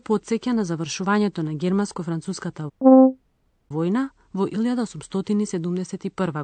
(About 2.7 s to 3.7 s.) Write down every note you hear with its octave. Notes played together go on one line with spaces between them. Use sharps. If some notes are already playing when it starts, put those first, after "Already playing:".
C4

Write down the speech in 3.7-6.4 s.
војна во 1871